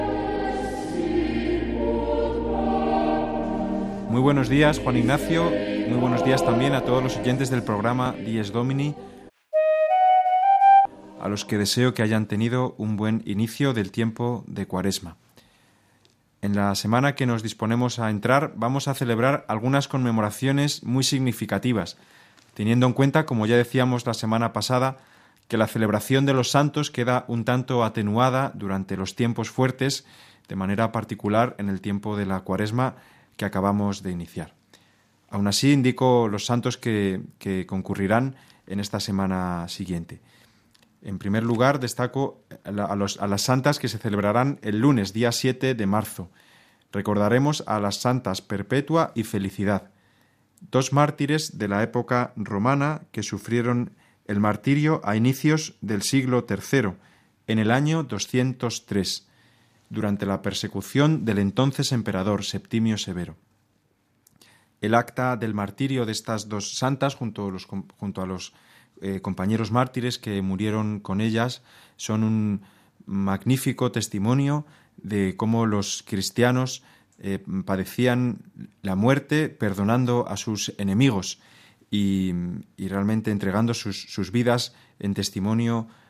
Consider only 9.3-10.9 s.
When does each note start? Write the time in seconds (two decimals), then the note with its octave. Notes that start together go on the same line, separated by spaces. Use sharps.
9.53 D#5
9.89 F#5
10.25 F#5
10.43 G5
10.60 G5